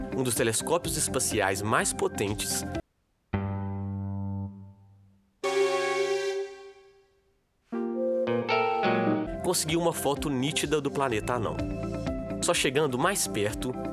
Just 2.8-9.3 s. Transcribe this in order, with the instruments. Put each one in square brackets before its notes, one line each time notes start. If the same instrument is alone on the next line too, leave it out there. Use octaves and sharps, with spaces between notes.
[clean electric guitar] G2
[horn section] C#3 F#4 C#5 [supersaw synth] G4
[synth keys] A#3 F4 G4
[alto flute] C5
[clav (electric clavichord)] A#2 [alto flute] B4
[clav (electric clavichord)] A4 A#4 E5 [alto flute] G5
[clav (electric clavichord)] A#2 F#3 G#3
[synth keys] G3 D#4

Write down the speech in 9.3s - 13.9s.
conseguiu uma foto nítida do planeta anão. Só chegando mais perto,